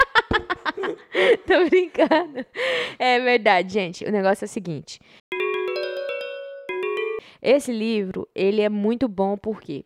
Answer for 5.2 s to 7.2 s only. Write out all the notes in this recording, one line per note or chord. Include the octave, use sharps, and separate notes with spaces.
F#4
G#4
F#4
B4
D5
C#5
C#5
B4
C#5
F#4
G#4
A4